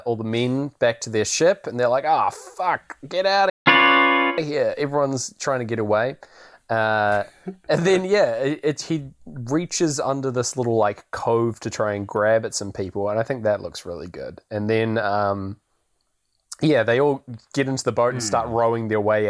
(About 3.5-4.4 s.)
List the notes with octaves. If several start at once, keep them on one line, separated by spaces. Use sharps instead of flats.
C#4 F4 B4 C#5 D5